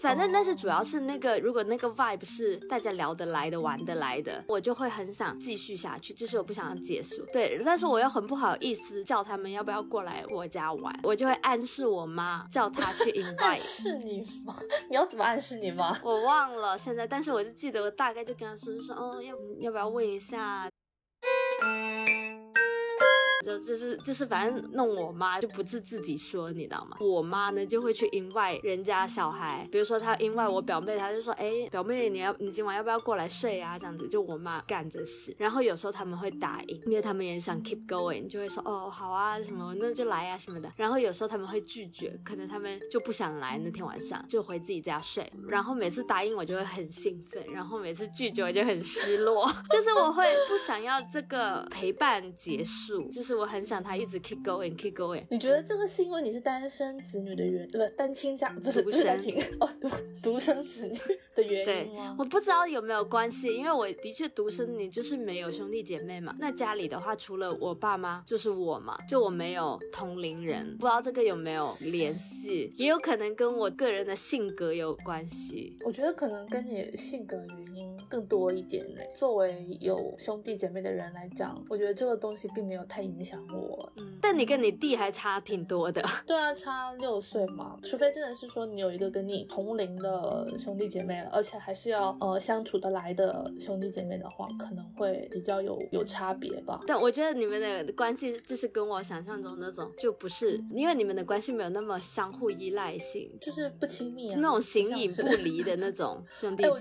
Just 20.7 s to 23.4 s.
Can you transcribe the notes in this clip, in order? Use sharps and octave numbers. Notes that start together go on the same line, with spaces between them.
B4 C5
A3 F6 E7
D7 D#7
A#4 G6 A#6 E7
C5 D5 C6 F6 G#6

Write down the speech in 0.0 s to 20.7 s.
反正但是主要是那个，如果那个 vibe 是大家聊得来的、玩得来的，我就会很想继续下去，就是我不想要结束。对，但是我又很不好意思叫他们要不要过来我家玩，我就会暗示我妈叫她去 invite。示你吗？你要怎么暗示你妈？我忘了现在，但是我就记得我大概就跟他说，说哦，要要不要问一下？